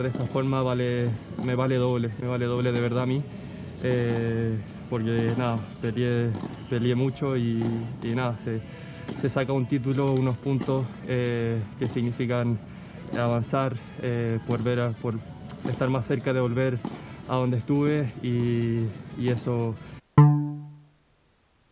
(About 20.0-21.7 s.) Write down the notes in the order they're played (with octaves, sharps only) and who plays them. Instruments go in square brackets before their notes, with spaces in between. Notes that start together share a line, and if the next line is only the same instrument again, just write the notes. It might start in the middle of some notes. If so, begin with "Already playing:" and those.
[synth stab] D3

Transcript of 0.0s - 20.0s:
de esta forma vale, me vale doble, me vale doble de verdad a mí. Eh, porque nada, peleé, peleé mucho y, y nada, se, se saca un título, unos puntos eh, que significan avanzar, eh, a- estar más cerca de volver a donde estuve y, y eso,